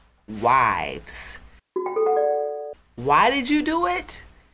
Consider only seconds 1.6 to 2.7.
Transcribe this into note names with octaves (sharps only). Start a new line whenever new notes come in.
F#4
G5
A4
F#5
D5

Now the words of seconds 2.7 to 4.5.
Why did you do it?